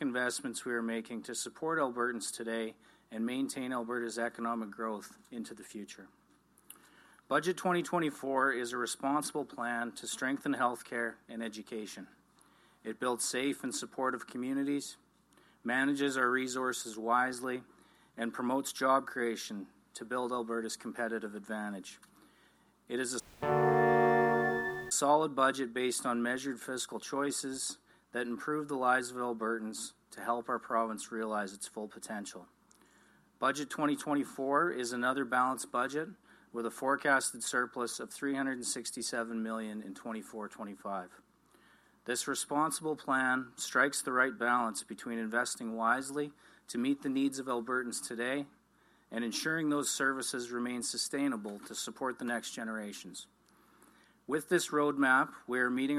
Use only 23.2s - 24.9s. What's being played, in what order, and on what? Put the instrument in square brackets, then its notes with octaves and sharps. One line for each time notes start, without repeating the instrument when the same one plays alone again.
[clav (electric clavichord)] D3 [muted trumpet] A#3 [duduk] F#4 [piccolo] A6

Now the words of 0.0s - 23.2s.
investments we are making to support Albertans today and maintain Alberta's economic growth into the future. Budget 2024 is a responsible plan to strengthen healthcare and education. It builds safe and supportive communities, manages our resources wisely, and promotes job creation to build Alberta's competitive advantage. It is a